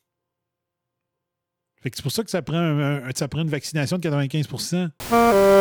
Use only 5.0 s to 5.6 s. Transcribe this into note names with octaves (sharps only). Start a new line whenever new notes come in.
A#3
G3